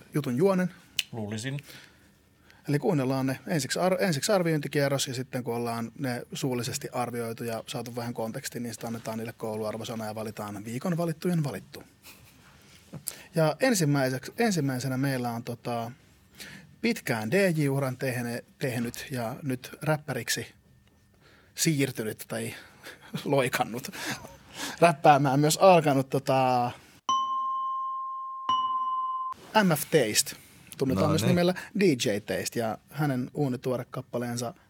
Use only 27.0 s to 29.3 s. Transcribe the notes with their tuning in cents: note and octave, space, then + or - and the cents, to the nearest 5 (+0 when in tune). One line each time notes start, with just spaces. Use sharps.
C6 +20
C6 -10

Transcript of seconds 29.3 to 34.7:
MF Taste. Tunnetaan no, myös niin. nimellä DJ Taste ja hänen uunituore kappaleensa